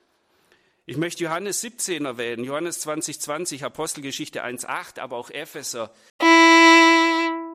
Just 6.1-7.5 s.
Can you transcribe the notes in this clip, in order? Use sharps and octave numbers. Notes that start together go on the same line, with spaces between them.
E4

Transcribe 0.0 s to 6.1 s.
Ich möchte Johannes 17 erwähnen, Johannes 2020, Apostelgeschichte 1.8, aber auch Epheser